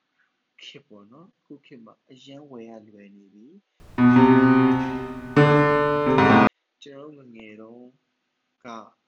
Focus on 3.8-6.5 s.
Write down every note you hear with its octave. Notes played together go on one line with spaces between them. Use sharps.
B2
C3
D3
C3
G#2
A2